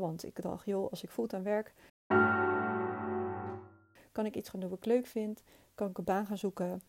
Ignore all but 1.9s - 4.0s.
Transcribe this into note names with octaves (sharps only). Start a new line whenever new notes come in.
A1 G2 A3 F#4 F6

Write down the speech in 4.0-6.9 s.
kan ik iets gaan doen wat ik leuk vind. Kan ik een baan gaan zoeken.